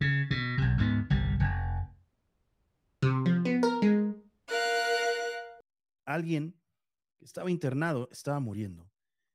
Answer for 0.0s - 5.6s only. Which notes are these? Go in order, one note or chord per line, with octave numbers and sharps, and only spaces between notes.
C#3
B2
B1 C3
D2 G#2 F3 B3
G1 C2 G3
F1
C3
F3
B3
A#4
G#3
A#4 F5 F#6